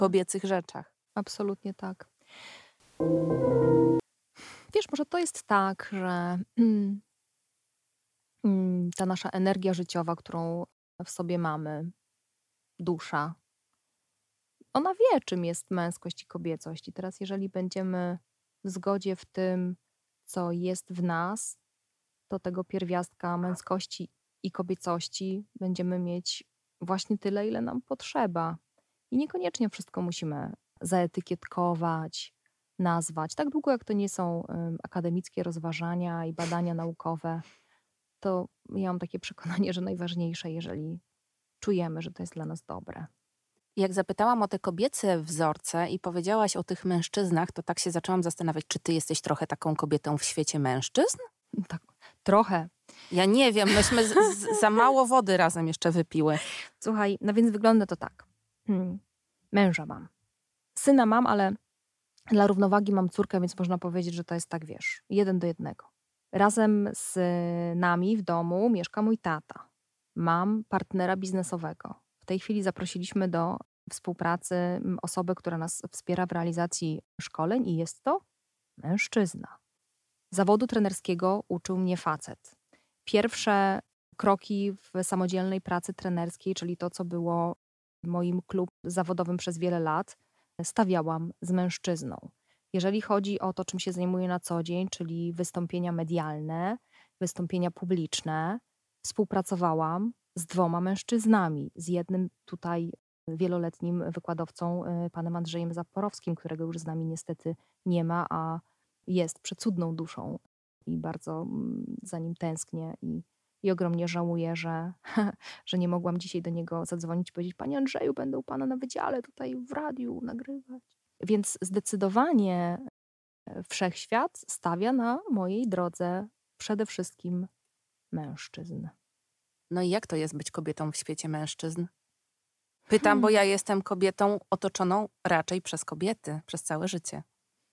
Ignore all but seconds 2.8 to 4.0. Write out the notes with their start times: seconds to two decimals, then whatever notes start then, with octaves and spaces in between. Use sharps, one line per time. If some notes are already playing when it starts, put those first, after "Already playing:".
3.00 E3 C5
3.15 E3
3.30 C3 C5
3.41 B4
3.47 C3 A#4
3.61 E3 A#4
3.77 E3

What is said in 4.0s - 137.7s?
Wiesz, może to jest tak, że mm, ta nasza energia życiowa, którą w sobie mamy, dusza, ona wie, czym jest męskość i kobiecość. I teraz, jeżeli będziemy w zgodzie w tym, co jest w nas, to tego pierwiastka męskości i kobiecości będziemy mieć właśnie tyle, ile nam potrzeba. I niekoniecznie wszystko musimy zaetykietkować, nazwać. Tak długo, jak to nie są akademickie rozważania i badania naukowe, to ja mam takie przekonanie, że najważniejsze, jeżeli czujemy, że to jest dla nas dobre. Jak zapytałam o te kobiece wzorce i powiedziałaś o tych mężczyznach, to tak się zaczęłam zastanawiać, czy ty jesteś trochę taką kobietą w świecie mężczyzn? Tak, trochę. Ja nie wiem, myśmy z, z, za mało wody razem jeszcze wypiły. Słuchaj, no więc wygląda to tak. Hmm. Męża mam. Syna mam, ale dla równowagi mam córkę, więc można powiedzieć, że to jest tak, wiesz, jeden do jednego. Razem z nami w domu mieszka mój tata. Mam partnera biznesowego. W tej chwili zaprosiliśmy do współpracy osobę, która nas wspiera w realizacji szkoleń i jest to mężczyzna. Zawodu trenerskiego uczył mnie facet. Pierwsze kroki w samodzielnej pracy trenerskiej, czyli to, co było moim klub zawodowym przez wiele lat, stawiałam z mężczyzną. Jeżeli chodzi o to, czym się zajmuję na co dzień, czyli wystąpienia medialne, wystąpienia publiczne, współpracowałam z dwoma mężczyznami. Z jednym tutaj wieloletnim wykładowcą, y, panem Andrzejem Zaporowskim, którego już z nami niestety nie ma, a jest przecudną duszą i bardzo mm, za nim tęsknię i, i ogromnie żałuję, że, że nie mogłam dzisiaj do niego zadzwonić i powiedzieć: Panie Andrzeju, będę u pana na wydziale tutaj w radiu nagrywać. Więc zdecydowanie e, wszechświat stawia na mojej drodze przede wszystkim mężczyzn. No i jak to jest być kobietą w świecie mężczyzn? Pytam, hmm. bo ja jestem kobietą otoczoną raczej przez kobiety przez całe życie.